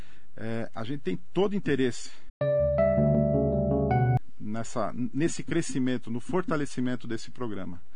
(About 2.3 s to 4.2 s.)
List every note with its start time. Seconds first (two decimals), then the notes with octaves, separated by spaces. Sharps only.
2.41 C#3 D5
2.59 D2
2.78 G3 E5
2.97 D2
3.15 D2
3.34 C#3
3.52 G3
3.71 C#3
3.91 B2 F#5